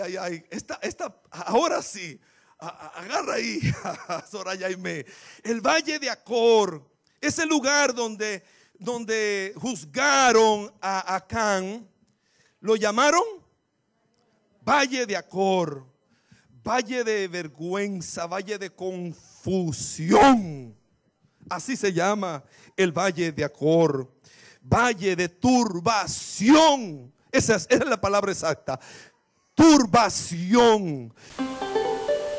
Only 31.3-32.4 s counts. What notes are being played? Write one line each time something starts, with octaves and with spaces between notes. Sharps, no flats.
C4
G4
A4
B4
D5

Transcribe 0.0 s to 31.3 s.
ay, ay, esta, esta, ahora sí, agarra ahí, Soraya y me. El valle de Acor, ese lugar donde, donde juzgaron a Acán, lo llamaron Valle de Acor valle de vergüenza, valle de confusión. Así se llama el valle de Acor. Valle de turbación. Esa es, la palabra exacta. Turbación.